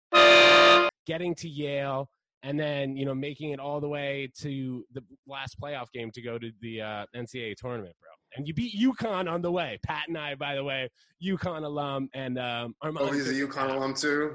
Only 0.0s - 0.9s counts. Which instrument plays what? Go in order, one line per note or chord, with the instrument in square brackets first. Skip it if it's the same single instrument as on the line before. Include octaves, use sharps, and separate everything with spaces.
[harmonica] F4 D5 D#6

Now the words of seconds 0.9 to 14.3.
getting to Yale, and then you know making it all the way to the last playoff game to go to the uh, NCAA tournament, bro. And you beat UConn on the way. Pat and I, by the way, UConn alum, and um, Armani. Oh, he's a UConn alum too.